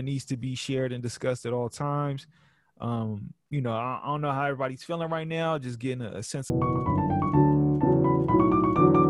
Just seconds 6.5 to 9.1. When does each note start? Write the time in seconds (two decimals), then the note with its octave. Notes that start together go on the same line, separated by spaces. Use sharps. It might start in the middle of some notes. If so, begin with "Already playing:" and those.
Already playing: F#1 E2 B2
6.62 C#6
6.76 C#6
6.86 G1 F#2 E3 B5
6.98 A5
7.10 G5
7.22 C#6
7.33 D2 D3 F#3 A5
7.81 E2 C#3 F#3 A5
8.04 B5
8.28 B1 A2 F#3 B5
8.40 C#6
8.52 D6
8.64 C#6
8.76 E2 D3 F#3 D6
8.95 D6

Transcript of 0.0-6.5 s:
needs to be shared and discussed at all times. Um, you know, I, I don't know how everybody's feeling right now, just getting a, a sense